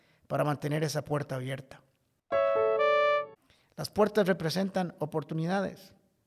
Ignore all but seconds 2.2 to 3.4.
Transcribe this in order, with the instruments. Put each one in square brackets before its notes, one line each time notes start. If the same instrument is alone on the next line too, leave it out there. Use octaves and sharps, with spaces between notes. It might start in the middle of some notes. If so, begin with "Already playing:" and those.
[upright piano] C#5 [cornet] E5
[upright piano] A4
[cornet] D5